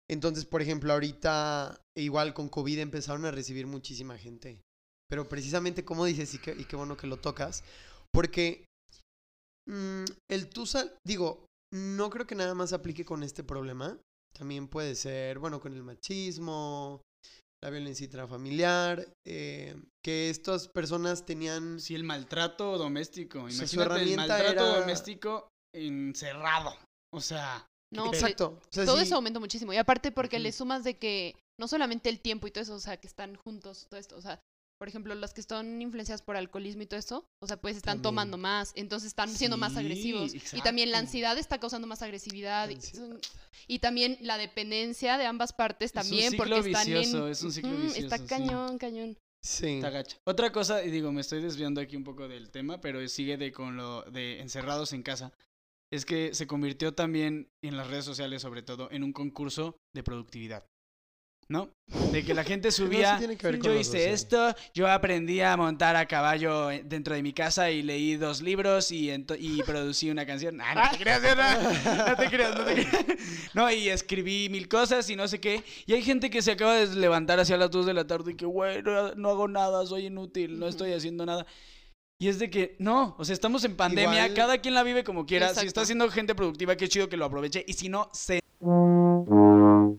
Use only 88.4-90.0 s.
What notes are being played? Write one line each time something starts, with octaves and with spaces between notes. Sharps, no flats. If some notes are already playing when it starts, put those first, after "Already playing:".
F3
G#2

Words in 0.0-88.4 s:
Entonces, por ejemplo, ahorita igual con COVID empezaron a recibir muchísima gente. Pero precisamente como dices, y, que, y qué bueno que lo tocas, porque mm, el TUSA, digo, no creo que nada más aplique con este problema. También puede ser, bueno, con el machismo, la violencia intrafamiliar, eh, que estas personas tenían... Sí, el maltrato doméstico. sea, su Imagínate el herramienta maltrato era- endoméstico encerrado. O sea, No, Exacto. O sea, todo sí- eso aumentó muchísimo. Y aparte porque le sumas de que no solamente el tiempo y todo eso, o sea, que están juntos, todo esto, o sea, por ejemplo, los que están influenciadas por alcoholismo y todo eso, o sea, pues están También. tomando más, entonces están siendo más agresivos. Y también la ansiedad está causando más agresividad. y- también la dependencia de ambas partes un también, ciclo porque están vicioso, en... es un ciclo vicioso, Está sí. cañón, cañón. Sí. está gacha. Otra cosa, y digo, me estoy desviando aquí un poco del tema, pero sigue de con lo de encerrados en casa. Es que se convirtió también en las redes sociales, sobre todo, en un concurso de productividad. ¿No? De que la gente No, sí subía. con Yo hice social. esto, yo aprendí a montar a caballo eh, dentro de mi casa y leí dos libros y, y producí una canción. Ah, no te creas, no, no te creas, no te creas. No, y escribí mil cosas y no sé qué. Y hay gente que se acaba de levantar hacia las 2 de la tarde y que, güey, no, no hago nada, soy inútil, no estoy haciendo nada. Y es de que, no, o sea, estamos en pandemia, Igual- cada quien la vive como quiera. Si está haciendo gente productiva, qué chido que lo aproveche. Y si no, se